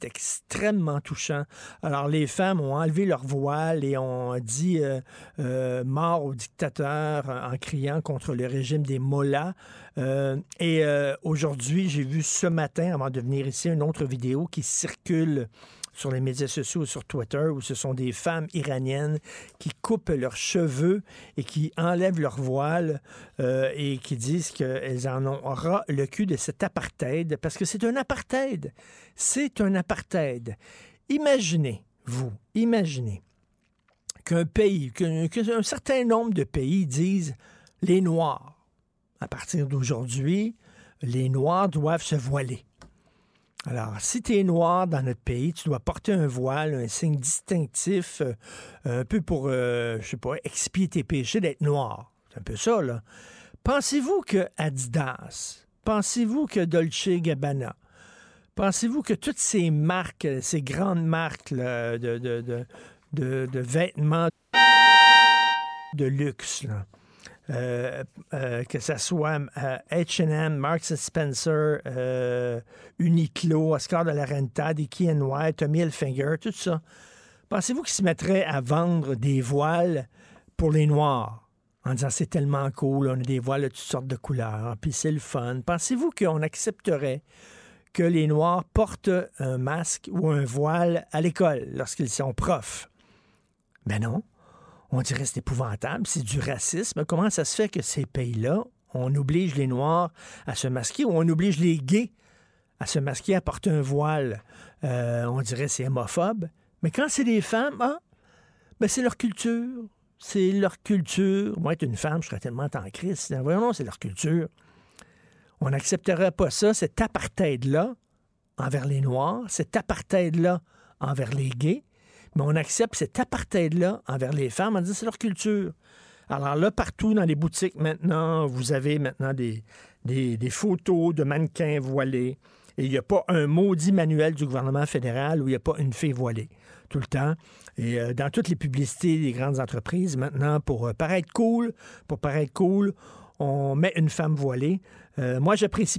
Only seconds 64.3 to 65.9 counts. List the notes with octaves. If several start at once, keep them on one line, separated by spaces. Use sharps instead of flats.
G5 A#5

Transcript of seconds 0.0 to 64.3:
extrêmement touchant. Alors, les femmes ont enlevé leur voile et ont dit euh, euh, mort au dictateur en, criant contre le régime des mollahs. Et aujourd'hui, j'ai vu ce matin, avant de venir ici, une autre vidéo qui circule sur les médias sociaux, sur Twitter, où ce sont des femmes iraniennes qui coupent leurs cheveux et qui enlèvent leur voile euh, et qui disent qu'elles en ont ras le cul de cet apartheid, parce que c'est un apartheid. C'est un apartheid. Imaginez, vous, imaginez qu'un pays, qu'un certain nombre de pays disent les Noirs, à partir d'aujourd'hui, les Noirs doivent se voiler. Alors, si tu es noir dans notre pays, tu dois porter un voile, un signe distinctif, euh, un peu pour, euh, je sais pas, expier tes péchés d'être noir. C'est un peu ça, là. Pensez-vous que Adidas, pensez-vous que Dolce Gabbana, pensez-vous que toutes ces marques, ces grandes marques de, vêtements